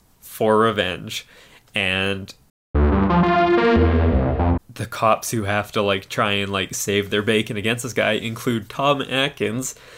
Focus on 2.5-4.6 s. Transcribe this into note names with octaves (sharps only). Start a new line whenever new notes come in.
D2
G2
F3
F4
A#3
E2
C2
F2